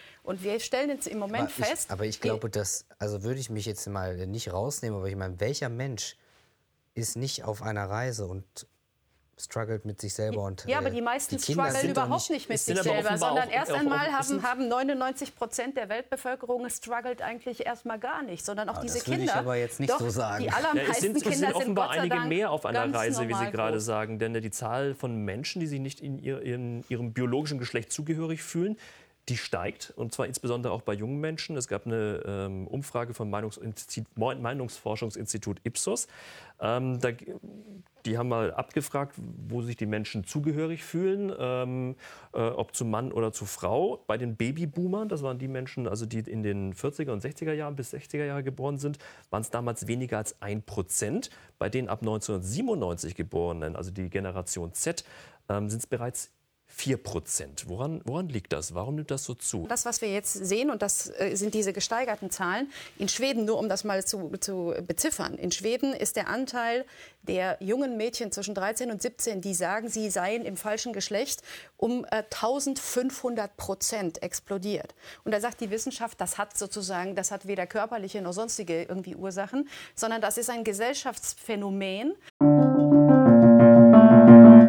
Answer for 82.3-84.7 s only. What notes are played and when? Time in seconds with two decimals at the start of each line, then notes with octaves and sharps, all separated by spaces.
82.41 D3
82.57 C4
82.74 D3
82.92 D3
83.08 C4
83.25 A#2
83.42 A#2
83.59 A#2
83.76 A#2
83.93 A3
84.11 A#2
84.27 A#2
84.44 A3